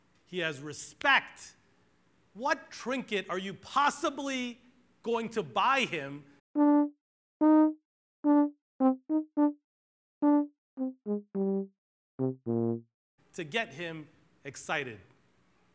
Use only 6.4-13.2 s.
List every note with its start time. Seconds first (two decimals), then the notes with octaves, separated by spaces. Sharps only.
6.56 D4
7.41 D#4
8.25 D4
8.81 C4
9.09 D#4
9.37 D4
10.22 D4
10.78 C4
11.06 G#3
11.35 G3
12.19 C3
12.47 A#2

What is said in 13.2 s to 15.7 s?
to get him excited?